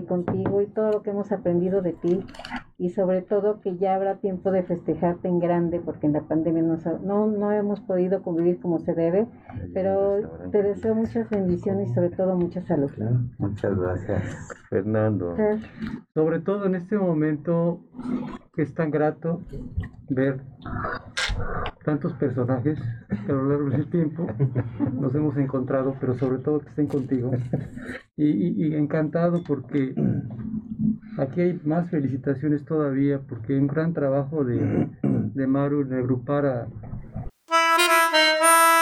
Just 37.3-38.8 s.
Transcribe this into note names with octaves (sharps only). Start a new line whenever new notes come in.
E4
F4
E4
D#4
E4